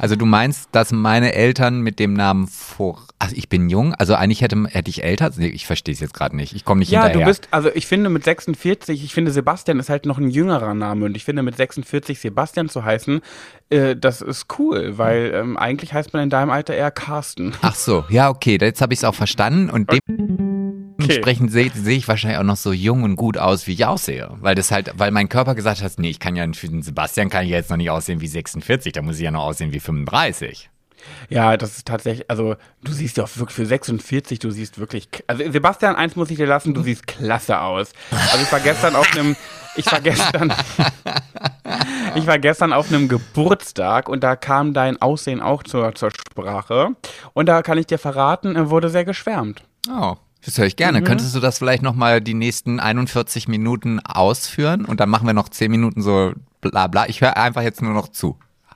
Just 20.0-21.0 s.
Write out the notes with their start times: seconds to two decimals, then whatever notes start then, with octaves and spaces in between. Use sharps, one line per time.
20.09 A3
20.19 G#3
20.29 F#3
20.39 G3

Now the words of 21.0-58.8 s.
dementsprechend sehe seh ich wahrscheinlich auch noch so jung und gut aus, wie ich aussehe. Weil das halt, weil mein Körper gesagt hat, nee, ich kann ja für den Sebastian kann ich jetzt noch nicht aussehen wie 46, da muss ich ja noch aussehen wie 35. Ja, das ist tatsächlich, also du siehst ja auch wirklich für 46, du siehst wirklich, also Sebastian, eins muss ich dir lassen, du siehst klasse aus. Also ich war gestern auf einem, ich war gestern, ich war gestern auf einem Geburtstag und da kam dein Aussehen auch zur, zur Sprache und da kann ich dir verraten, er wurde sehr geschwärmt. Oh, das höre ich gerne. Könntest du das vielleicht nochmal die nächsten 41 Minuten ausführen und dann machen wir noch 10 Minuten so bla bla. Ich höre einfach jetzt nur noch zu.